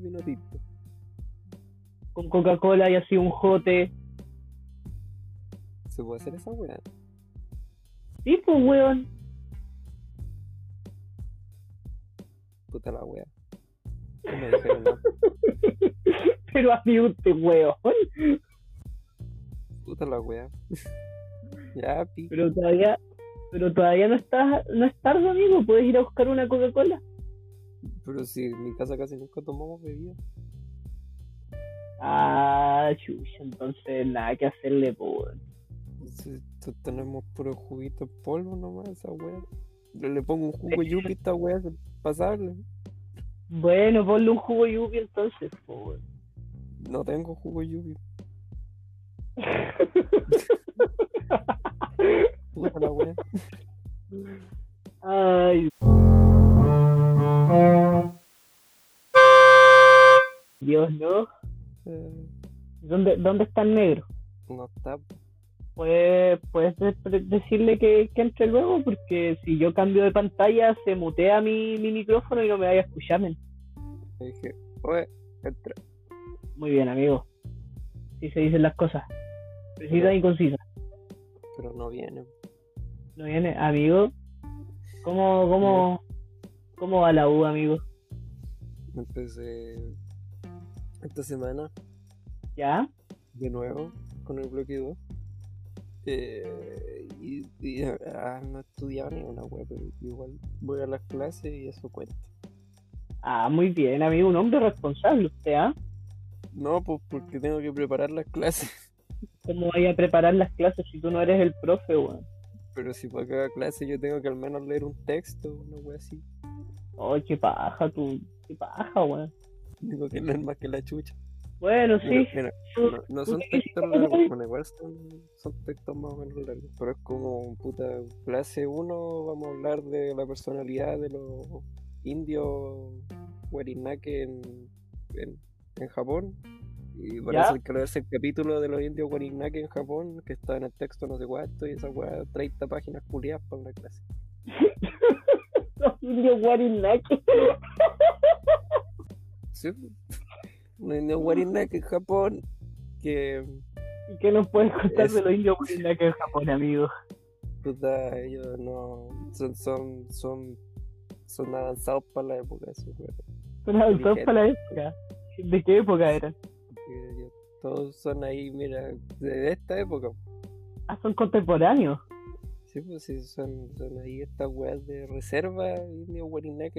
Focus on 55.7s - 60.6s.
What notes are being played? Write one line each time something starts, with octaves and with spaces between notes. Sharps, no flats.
F1
D3
D3
F3
C5 D6